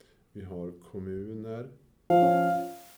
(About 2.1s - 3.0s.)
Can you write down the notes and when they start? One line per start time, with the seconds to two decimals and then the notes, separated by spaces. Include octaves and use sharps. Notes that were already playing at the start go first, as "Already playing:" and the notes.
Already playing: F3 F5
2.22 C#4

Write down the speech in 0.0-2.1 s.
Vi har kommuner,